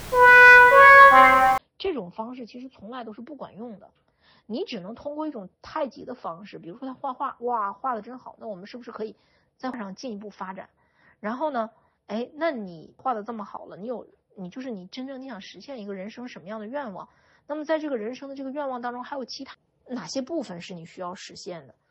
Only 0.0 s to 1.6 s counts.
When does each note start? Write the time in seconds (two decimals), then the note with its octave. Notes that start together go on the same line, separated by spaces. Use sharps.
0.13 B4
0.71 C#5
1.11 C4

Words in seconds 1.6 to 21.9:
这种方式其实从来都是不管用的。你只能通过一种太极的方式，比如说他画画，哇，画的真好，那我们是不是可以在画上进一步发展？然后呢，哎，那你画的这么好了，你有。你就是你真正你想实现一个人生什么样的愿望？那么在这个人生的这个愿望当中，还有其他哪些部分是你需要实现的，